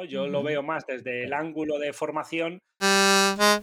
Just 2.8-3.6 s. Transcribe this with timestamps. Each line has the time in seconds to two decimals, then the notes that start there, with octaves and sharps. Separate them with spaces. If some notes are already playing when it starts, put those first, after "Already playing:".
Already playing: G3
3.39 G#3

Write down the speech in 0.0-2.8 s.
Yo lo veo más desde el ángulo de formación